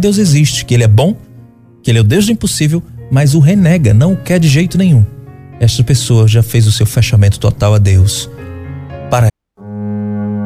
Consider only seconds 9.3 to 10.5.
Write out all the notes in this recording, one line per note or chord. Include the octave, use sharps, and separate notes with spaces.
G#2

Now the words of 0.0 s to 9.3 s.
Deus existe, que Ele é bom, que Ele é o Deus do impossível, mas o renega, não o quer de jeito nenhum esta pessoa já fez o seu fechamento total a Deus. Para